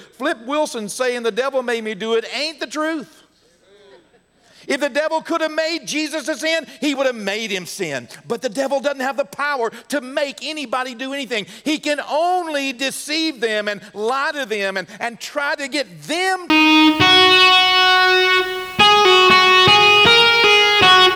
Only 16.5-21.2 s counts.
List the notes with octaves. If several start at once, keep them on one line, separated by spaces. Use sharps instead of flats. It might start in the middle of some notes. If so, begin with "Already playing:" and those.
Already playing: D#4
F#4
G#4
F#4
F#4
G#4
A#4
G#4
F#4